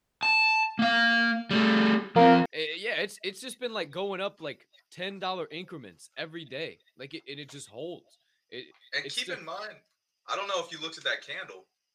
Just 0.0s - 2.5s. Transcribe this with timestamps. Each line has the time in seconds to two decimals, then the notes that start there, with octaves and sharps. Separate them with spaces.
0.23 A5
0.79 A#3 F5
1.51 G3 A3
2.16 F3 A#3 C4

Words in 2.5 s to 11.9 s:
Eh, yeah, it's it's just been like going up like ten dollar increments every day, like it, and it just holds. It And keep still- in mind, I don't know if you looked at that candle